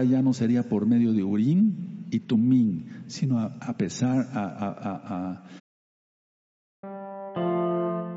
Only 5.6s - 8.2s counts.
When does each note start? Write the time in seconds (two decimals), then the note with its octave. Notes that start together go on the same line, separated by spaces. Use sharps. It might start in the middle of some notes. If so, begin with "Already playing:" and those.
6.83 G3
7.36 F3 A3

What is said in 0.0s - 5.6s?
ya no sería por medio de Urim y Tumim, sino a, pesar, a,